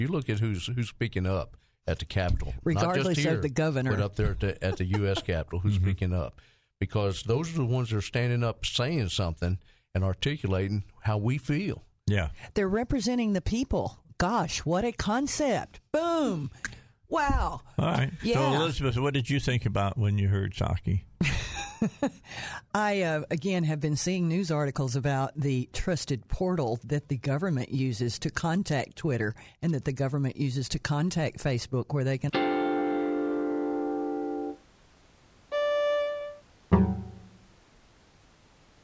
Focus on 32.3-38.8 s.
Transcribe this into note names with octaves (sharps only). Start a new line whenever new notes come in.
D4 F4 G4 A4 C5
D5
E2 A2 F#3 G3